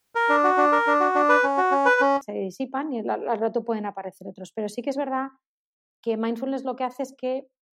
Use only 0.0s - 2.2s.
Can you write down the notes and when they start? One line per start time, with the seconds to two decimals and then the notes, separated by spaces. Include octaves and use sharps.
0.15 A#4
0.29 D4
0.44 F#4
0.57 D4
0.72 A#4
0.87 D4
1.00 F#4
1.15 D4
1.29 B4
1.43 C#4
1.57 F#4
1.71 C#4
1.85 B4
2.01 C#4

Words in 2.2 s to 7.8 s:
se disipan y al rato pueden aparecer otros. Pero sí que es verdad que mindfulness lo que hace es que